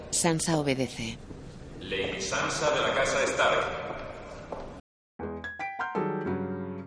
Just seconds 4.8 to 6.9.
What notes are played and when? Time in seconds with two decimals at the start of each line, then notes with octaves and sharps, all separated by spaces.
5.19 E2 G#3
5.44 G#6
5.59 G5 B6 D7
5.79 F#5 A#5 C6 F6 G6
5.95 D#3 F#3 G3 G#4 A4
6.25 G2 C#3 F#3